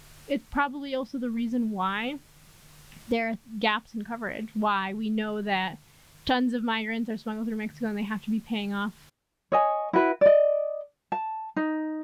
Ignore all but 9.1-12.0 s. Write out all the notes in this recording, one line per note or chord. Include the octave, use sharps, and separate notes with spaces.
C#5 D#5 G#5
E4 F#4 B4
D5 D#5
A5
D#4